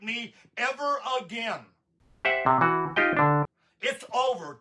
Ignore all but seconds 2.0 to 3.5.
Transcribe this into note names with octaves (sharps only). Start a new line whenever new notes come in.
G4 C5 E5 F#5
C3
E3 F#4
D#4 F4 G4 D#5 G5
D3 D4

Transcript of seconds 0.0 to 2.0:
me ever again.